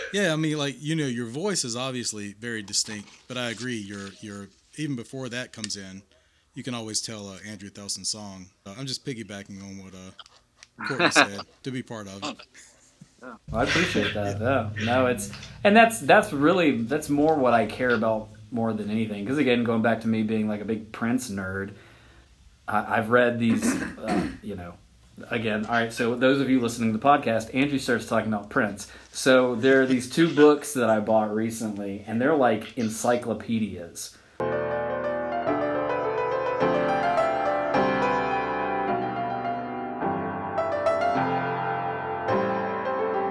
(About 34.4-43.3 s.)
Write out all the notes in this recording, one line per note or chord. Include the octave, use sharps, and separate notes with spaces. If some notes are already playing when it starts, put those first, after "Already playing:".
Already playing: E2 B2 A3 C5
D5
D5
C5
D5
F5
F5
E1 D2 D3 E5
D5
C5
B4
A4
B4
C5
B4
D2 C3 F3 A3 C5
D5
G5
F5
E5
D5
D2 C3 G3 C5
B4
G5
B1 B2 G3 F5
G5
F5
G5
F5
G1 F2 E3 G3
E5
D5
E5
F5
F1 F2 C3
A1 A2 G3 C5
C5
A4
G4